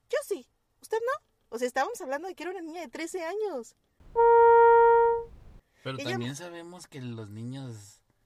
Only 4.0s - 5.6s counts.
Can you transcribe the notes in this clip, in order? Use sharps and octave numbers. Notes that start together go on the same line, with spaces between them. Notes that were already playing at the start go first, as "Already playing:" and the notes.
A#4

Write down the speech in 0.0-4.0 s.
Yo sí, ¿usted no? O sea, estábamos hablando de que era una niña de 13 años.